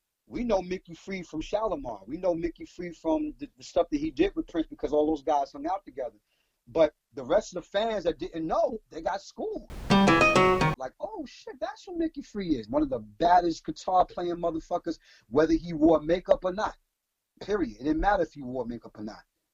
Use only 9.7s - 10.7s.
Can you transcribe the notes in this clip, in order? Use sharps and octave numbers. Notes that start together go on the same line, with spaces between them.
G3
E3
D#5
F#3
D#3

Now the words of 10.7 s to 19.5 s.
Like, oh shit, that's who Micki Free is. One of the baddest guitar playing motherfuckers, whether he wore makeup or not. Period. It didn't matter if he wore makeup or not.